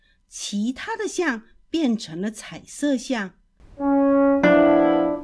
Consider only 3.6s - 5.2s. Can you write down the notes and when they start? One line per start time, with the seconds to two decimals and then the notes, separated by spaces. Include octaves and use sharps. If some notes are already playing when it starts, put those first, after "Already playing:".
3.79 C#4
4.43 F3 B3 D4 E4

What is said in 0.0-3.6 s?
其他的象变成了彩色象，